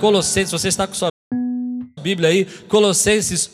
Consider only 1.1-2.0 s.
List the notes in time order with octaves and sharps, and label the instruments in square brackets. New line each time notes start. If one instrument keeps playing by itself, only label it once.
[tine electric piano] B3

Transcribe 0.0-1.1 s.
em Colossenses, se você está com sua